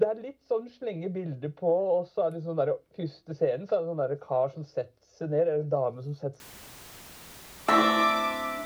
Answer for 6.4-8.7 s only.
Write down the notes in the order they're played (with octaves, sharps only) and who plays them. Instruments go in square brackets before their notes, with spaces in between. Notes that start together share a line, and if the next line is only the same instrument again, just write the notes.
[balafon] A3 E4 [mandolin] C4 D4 E5 [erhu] D6 [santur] E6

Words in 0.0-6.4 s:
Det er litt sånn slenge bilder på, og så er det sånn der første scenen, så er det sånn der kar som setter seg ned, eller en dame som setter